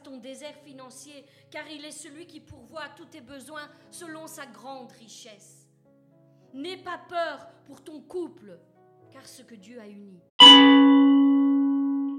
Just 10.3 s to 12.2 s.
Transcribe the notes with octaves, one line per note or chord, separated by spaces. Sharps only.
C#4 B4 B5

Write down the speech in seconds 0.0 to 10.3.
ton désert financier, car il est celui qui pourvoit tous tes besoins selon sa grande richesse. N'aie pas peur pour ton couple, car ce que Dieu a uni,